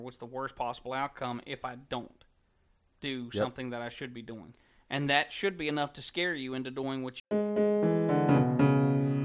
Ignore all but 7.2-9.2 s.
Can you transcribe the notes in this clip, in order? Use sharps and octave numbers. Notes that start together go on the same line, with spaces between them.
G#3
G#3
E3
D3
C#3
B2
C#3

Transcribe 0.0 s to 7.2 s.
What's the worst possible outcome if I don't do something that I should be doing? And that should be enough to scare you into doing what